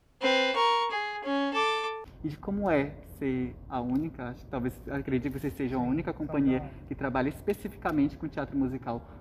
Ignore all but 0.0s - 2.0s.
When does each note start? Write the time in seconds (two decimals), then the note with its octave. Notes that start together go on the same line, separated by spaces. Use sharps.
0.21 C4 B4
0.55 A#4 C#6
0.91 G#4
1.24 C#4
1.53 A4 D6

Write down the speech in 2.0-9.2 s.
E de como é ser a única, talvez acredito que vocês sejam a única companhia que trabalha especificamente com teatro musical.